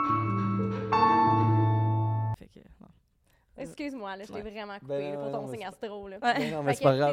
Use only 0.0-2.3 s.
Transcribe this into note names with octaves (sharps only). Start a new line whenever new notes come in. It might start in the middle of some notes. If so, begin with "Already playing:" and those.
Already playing: D4 C#6 E6
A2
G3
G3
A4
A4
A#3 A5 C#6
E4
A2
A2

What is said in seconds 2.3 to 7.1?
Fait que, non. Excuse-moi, là, je t'ai Ouais. vraiment coupé Ben là, pour ton mais signe astro. Là. Mais non, mais c'est pas grave.